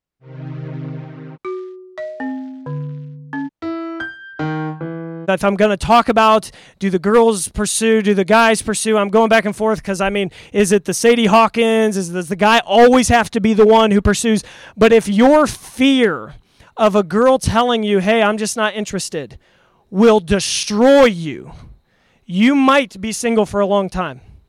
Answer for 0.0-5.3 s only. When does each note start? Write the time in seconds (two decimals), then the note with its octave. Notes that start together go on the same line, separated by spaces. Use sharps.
0.19 C3 D#3
1.45 F#4
1.98 D#5
2.20 C4
2.66 D3
3.33 C#4
3.62 E4
4.00 G6
4.39 D#3
4.81 E3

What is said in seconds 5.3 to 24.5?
If I'm going to talk about do the girls pursue, do the guys pursue, I'm going back and forth because, I mean, is it the Sadie Hawkins? Is, does the guy always have to be the one who pursues? But if your fear of a girl telling you, hey, I'm just not interested, will destroy you you might be single for a long time.